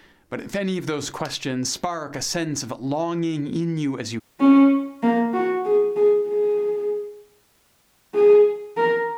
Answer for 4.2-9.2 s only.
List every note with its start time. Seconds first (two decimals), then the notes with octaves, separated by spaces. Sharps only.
4.40 C#4
5.02 A#3
5.34 F#4
5.65 G#4
5.96 G#4
6.27 G#4
8.14 G#4
8.76 A#4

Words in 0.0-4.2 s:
But if any of those questions spark a sense of longing in you as you